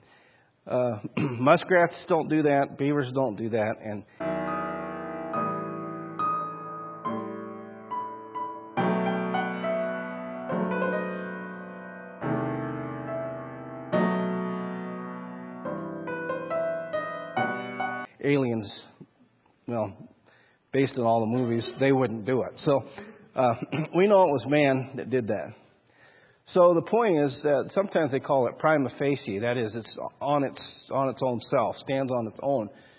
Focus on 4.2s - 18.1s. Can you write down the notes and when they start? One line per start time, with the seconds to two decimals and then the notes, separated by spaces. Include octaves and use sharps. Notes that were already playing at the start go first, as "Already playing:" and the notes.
Already playing: E2 D#3 F#3 E5
4.48 D#6
5.33 A2 E3 G3 D#6
6.19 D#6
7.05 A2 G3 C6
7.91 B5
8.35 B5
8.77 B2 F#3 A3 G5
9.06 G5
9.34 F#5
9.63 E5
10.49 G2 F#3 A3 C5
10.71 B4
10.82 C5
10.93 D#5
12.21 E2 C3 D#3 A3
13.07 E5
13.92 B2 F#3 A3 D#5
15.65 G2 E3 G3 C5
16.07 B4
16.29 C5
16.50 E5
16.93 D#5
17.37 B2 G3 F#5
17.80 F#5